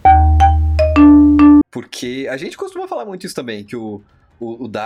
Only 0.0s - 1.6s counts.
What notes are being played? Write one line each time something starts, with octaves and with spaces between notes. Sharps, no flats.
D#2
G5
D#5
D4
D4